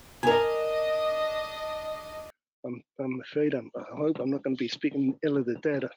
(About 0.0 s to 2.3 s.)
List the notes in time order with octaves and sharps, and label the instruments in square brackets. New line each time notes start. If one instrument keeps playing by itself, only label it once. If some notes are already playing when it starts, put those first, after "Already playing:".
[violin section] D4 D#5 [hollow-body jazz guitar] A#4 G#5